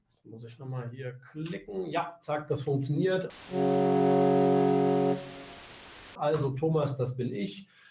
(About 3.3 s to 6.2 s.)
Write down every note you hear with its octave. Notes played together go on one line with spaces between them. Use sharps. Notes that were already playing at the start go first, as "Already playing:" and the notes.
C#3 F#3